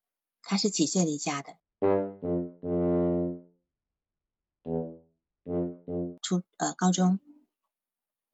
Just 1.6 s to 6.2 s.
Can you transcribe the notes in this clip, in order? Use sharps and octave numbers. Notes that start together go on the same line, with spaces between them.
G2
F2
F2
E2
F2
F2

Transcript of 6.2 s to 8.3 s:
初呃高中。